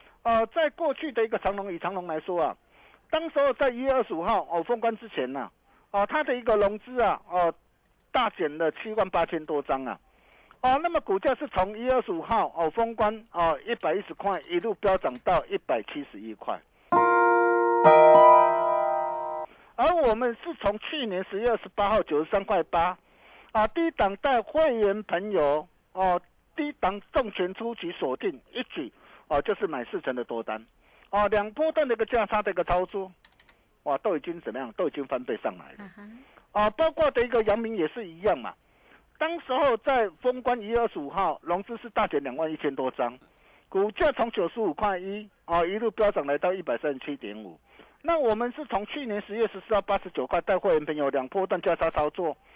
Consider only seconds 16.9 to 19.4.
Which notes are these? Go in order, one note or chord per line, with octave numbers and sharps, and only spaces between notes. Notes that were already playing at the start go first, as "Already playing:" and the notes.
F4 A#4
A#4 D#5 E5 G5
B5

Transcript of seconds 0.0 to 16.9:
啊，在过去的一个长隆与长隆来说啊，当时候在一月二十五号哦封关之前呢、啊，它的一个融资啊，哦、大减了七万八千多张啊，哦，那么股价是从一月二十五号哦封关哦一百一十块一路飙涨到一百七十一块，